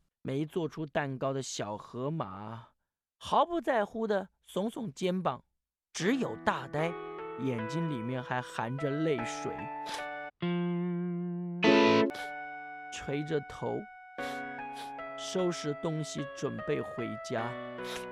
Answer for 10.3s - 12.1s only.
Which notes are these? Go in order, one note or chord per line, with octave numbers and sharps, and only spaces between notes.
F3
A3 C#4 F4 G#4 A4 B4